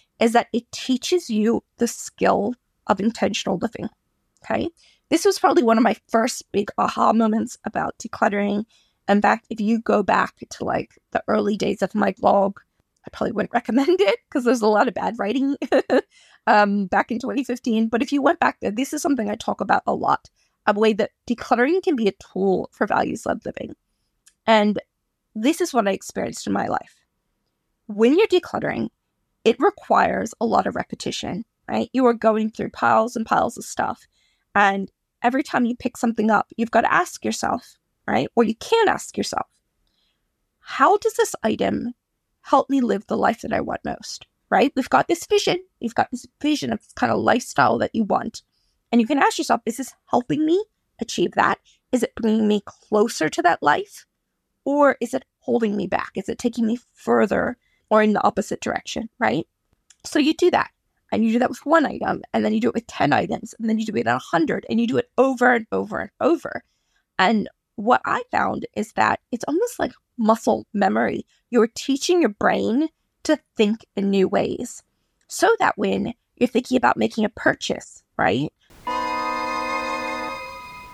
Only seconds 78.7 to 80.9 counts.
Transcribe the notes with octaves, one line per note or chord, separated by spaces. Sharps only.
B3 D#4 C5 A5 B5 D#6 C7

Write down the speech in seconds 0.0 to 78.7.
is that it teaches you the skill of intentional living. Okay. This was probably one of my first big aha moments about decluttering. In fact, if you go back to like the early days of my blog, I probably wouldn't recommend it because there's a lot of bad writing um, back in 2015. But if you went back there, this is something I talk about a lot a way that decluttering can be a tool for values led living. And this is what I experienced in my life. When you're decluttering, it requires a lot of repetition, right? You are going through piles and piles of stuff. And every time you pick something up, you've got to ask yourself, right? Or you can ask yourself, how does this item help me live the life that I want most? Right? We've got this vision. You've got this vision of this kind of lifestyle that you want. And you can ask yourself, is this helping me achieve that? Is it bringing me closer to that life? Or is it holding me back? Is it taking me further or in the opposite direction? Right? So you do that. And you do that with one item, and then you do it with 10 items, and then you do it at 100, and you do it over and over and over. And what I found is that it's almost like muscle memory. You're teaching your brain to think in new ways so that when you're thinking about making a purchase, right?